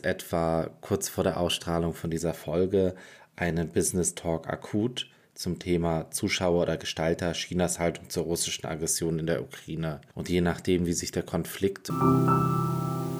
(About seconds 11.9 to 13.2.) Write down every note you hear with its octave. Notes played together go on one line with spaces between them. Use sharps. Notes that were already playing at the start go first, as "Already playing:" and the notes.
Already playing: C3 E3 D6 E6
C3 E3 G3 D6
E6